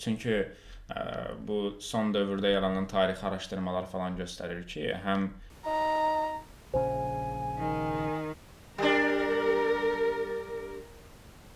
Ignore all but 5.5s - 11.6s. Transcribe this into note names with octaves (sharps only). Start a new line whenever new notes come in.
D#4 A#5
A#1 C#3 C5 G#5
D#3
G3 D4 A#4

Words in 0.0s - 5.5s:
Çünki ə, bu son dövrdə yaranan tarixi araşdırmalar falan göstərir ki, həm